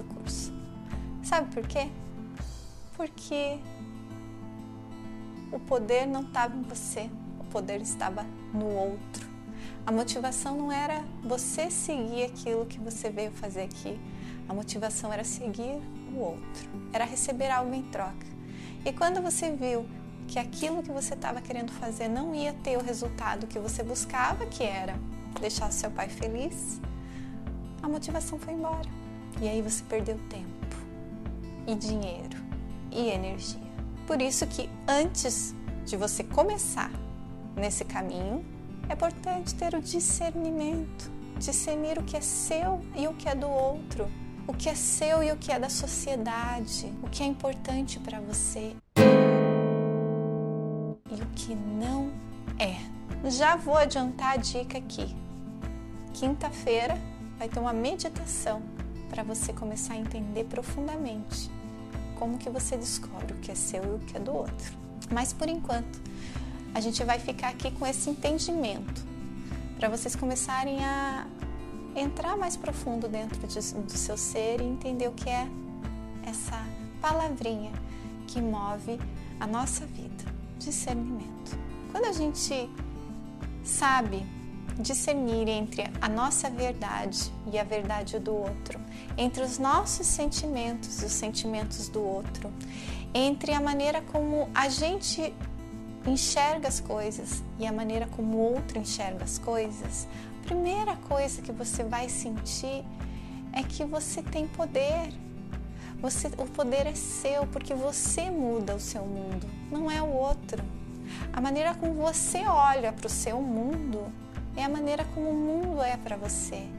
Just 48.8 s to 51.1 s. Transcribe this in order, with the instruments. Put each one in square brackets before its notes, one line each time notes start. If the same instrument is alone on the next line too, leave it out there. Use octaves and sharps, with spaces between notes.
[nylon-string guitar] D#3 G#3 A3 B3 C4